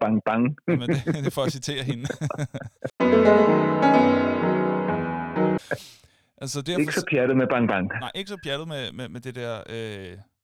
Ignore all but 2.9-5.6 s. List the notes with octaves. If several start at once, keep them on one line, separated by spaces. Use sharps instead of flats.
F#2 B3
A3
G#3
A3
D#3 F#3
C#4
F#2 B3
D#3 F#3
E2
D#3 F#3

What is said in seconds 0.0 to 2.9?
bang bang. Men det, det er for at citere hende.